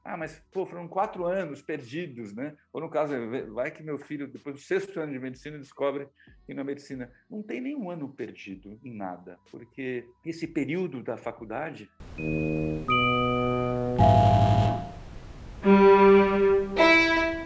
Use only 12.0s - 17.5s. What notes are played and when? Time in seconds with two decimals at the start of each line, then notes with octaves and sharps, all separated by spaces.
12.18 D#2 D#7
12.88 B2 D#6 D7 F#7
13.99 A1 G2 E5 F5 G#5
15.64 G3
16.77 E4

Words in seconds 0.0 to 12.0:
Ah, mas pô, foram quatro anos perdidos, né? Ou no caso, vai que meu filho, depois do sexto ano de medicina, descobre que na medicina não tem nenhum ano perdido em nada, porque esse período da faculdade